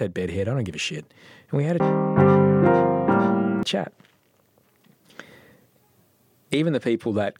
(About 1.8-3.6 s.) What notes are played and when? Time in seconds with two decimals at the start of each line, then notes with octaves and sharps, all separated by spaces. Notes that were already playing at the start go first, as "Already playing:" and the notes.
Already playing: D#3 G3 C4 G4
2.16 G2 D3 G3 C4 G4
2.62 F3 C4 F4 A#4
3.08 A2 G3 A#3